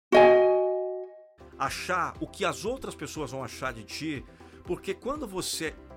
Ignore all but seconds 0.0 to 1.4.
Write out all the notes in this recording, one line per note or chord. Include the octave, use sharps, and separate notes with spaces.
F#4 D#5 G#5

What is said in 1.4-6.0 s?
achar o que as outras pessoas vão achar de ti, porque quando você